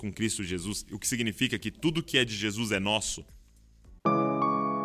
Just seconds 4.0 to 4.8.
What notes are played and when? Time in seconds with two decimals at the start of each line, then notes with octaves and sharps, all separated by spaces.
4.05 C#3 E3 G#3 C#4 D6
4.42 C#6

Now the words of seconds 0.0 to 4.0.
com Cristo Jesus, o que significa que tudo que é de Jesus é nosso.